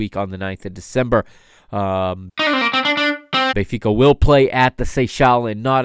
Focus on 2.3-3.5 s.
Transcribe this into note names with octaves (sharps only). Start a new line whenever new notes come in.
D#4
D4
C4
A#3
C4
D4
D4
C4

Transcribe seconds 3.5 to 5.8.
will play at the Seixal and not